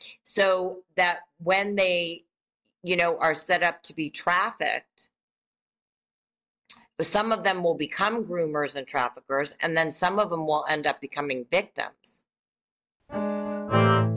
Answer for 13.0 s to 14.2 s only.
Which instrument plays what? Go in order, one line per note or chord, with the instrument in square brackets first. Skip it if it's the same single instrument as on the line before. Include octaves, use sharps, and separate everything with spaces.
[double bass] G#3 D4
[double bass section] A2 [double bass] E3 [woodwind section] G3 A#3 C4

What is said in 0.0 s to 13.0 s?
so that when they you know are set up to be trafficked some of them will become groomers and traffickers and then some of them will end up becoming victims.